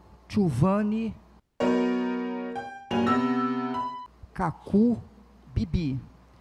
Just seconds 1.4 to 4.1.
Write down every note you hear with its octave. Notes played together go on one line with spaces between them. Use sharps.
F#3 B3 D#4 A#4 C#5
G5
G2 A#2 F#3 G#5 F7
C3 B3 F#5 E6 A#6
B5